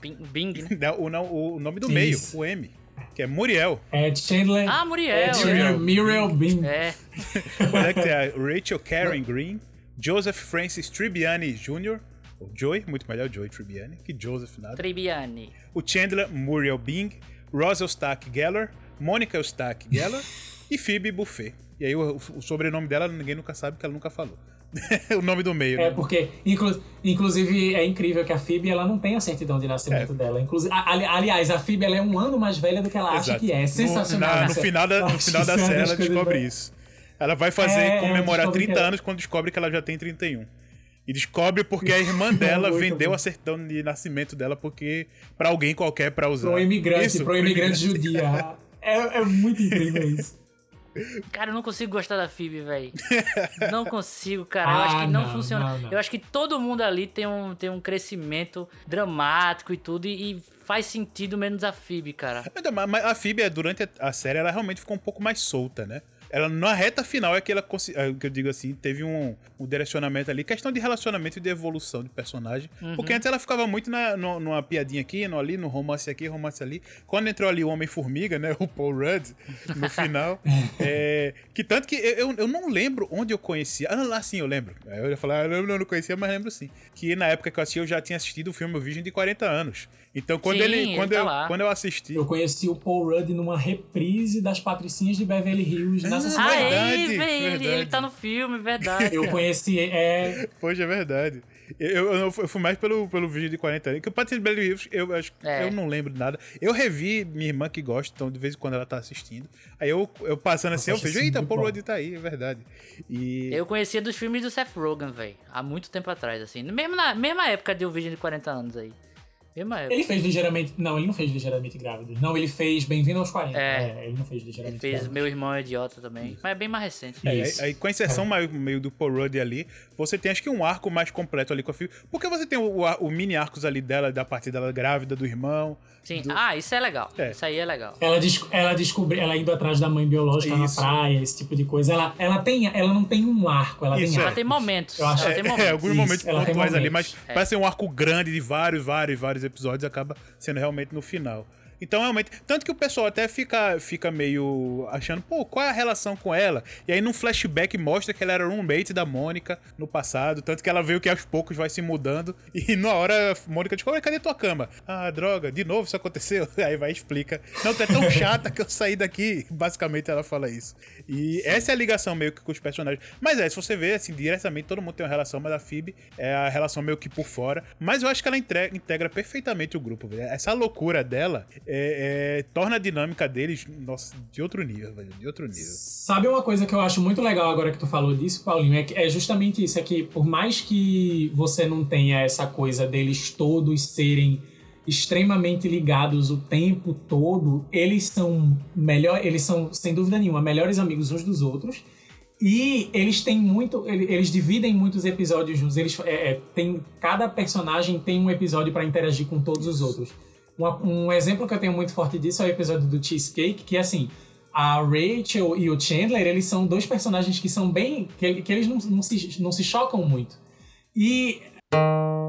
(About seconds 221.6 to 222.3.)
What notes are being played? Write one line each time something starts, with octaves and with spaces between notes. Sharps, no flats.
D#3